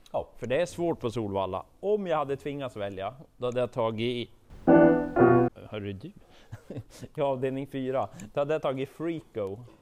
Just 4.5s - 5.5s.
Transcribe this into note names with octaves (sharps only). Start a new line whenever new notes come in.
E3 B3 D4
B2 B3 F4